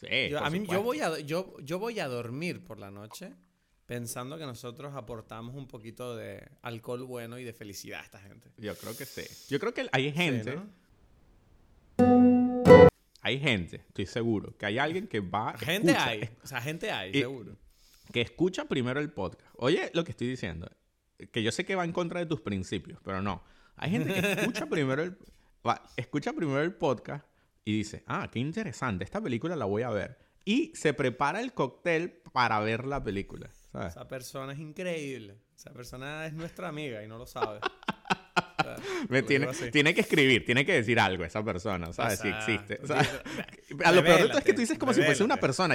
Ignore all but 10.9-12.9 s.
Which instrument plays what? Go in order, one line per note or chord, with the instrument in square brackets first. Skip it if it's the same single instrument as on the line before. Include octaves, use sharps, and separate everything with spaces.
[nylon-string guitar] B3
F2 D3 B4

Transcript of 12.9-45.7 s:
hay gente, estoy seguro, que hay alguien que va... Gente hay, o sea, gente hay, seguro. Que escucha primero el podcast. Oye, lo que estoy diciendo que yo sé que va en contra de tus principios, pero no. Hay gente que escucha primero el, escucha primero el podcast y dice, ah, qué interesante, esta película la voy a ver. Y se prepara el cóctel para ver la película. Esa persona es increíble. Esa persona es nuestra amiga y no lo sabe. Me tiene, tiene que escribir, tiene que decir algo esa persona, ¿sabes? Si existe. a lo peor de todo es que tú dices como si fuese una persona.